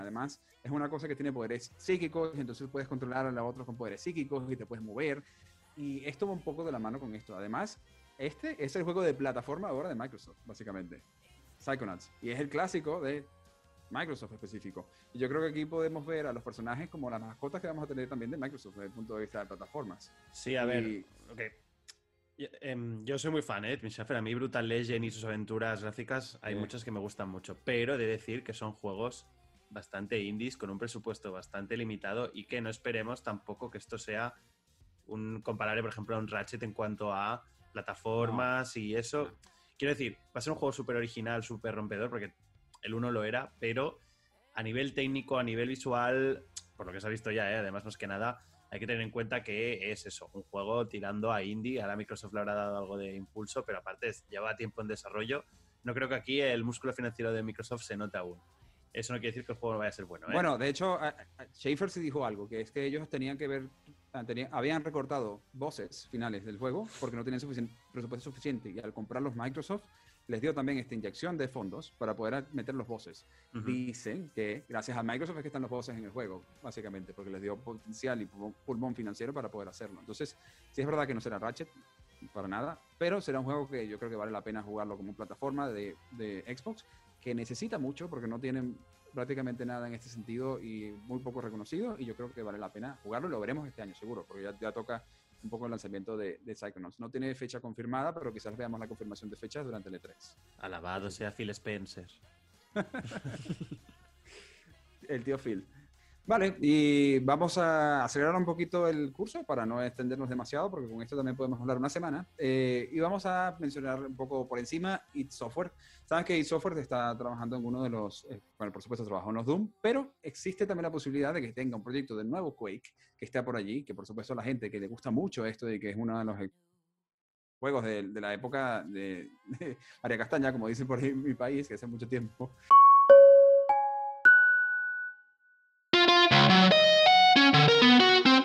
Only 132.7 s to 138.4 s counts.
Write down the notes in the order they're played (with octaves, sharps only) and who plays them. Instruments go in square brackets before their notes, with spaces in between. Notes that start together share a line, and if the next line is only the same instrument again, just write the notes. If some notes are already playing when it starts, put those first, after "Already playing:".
[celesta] C#6
C#5
G#5
F#6
[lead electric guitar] F4
F4
C#2
F#3
D#5
F#5
C#4
D3
A#4
B3
F#4
C4